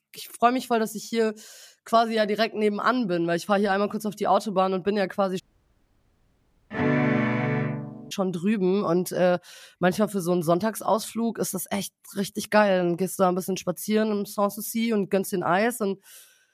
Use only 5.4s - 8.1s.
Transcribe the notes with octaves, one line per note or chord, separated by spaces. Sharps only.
B2 D3 A3